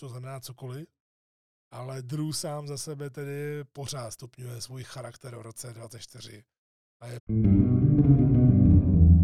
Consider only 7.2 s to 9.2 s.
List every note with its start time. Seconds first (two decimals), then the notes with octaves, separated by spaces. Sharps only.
7.29 A2
7.44 G2
7.59 B2
7.82 D3
7.98 D3
8.04 C#3
8.19 B2
8.29 C#3
8.34 B2
8.48 G2
8.65 E2
8.71 F#2
8.93 E2